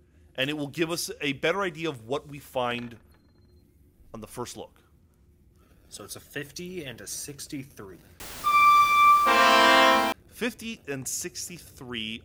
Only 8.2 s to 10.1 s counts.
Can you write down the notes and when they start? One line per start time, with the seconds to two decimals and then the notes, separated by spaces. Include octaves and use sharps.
8.45 D6
9.25 A3 A#3 C4 E4 C5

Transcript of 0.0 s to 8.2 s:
and it will give us a better idea of what we find on the first look. So it's a fifty and a sixty-three.